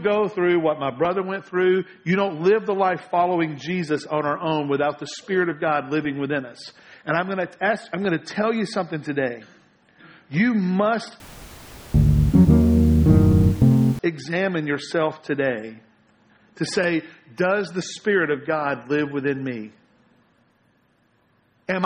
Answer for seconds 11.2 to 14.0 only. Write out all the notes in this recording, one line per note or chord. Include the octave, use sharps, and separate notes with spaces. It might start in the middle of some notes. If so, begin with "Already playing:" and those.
G#1 D2
F2 F3 F#3 C#4
D#2 D#3 F#3 A#3
E1 F#2 A2 D#3
C3 A3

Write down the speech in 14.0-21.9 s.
examine yourself today to say, does the Spirit of God live within me? Am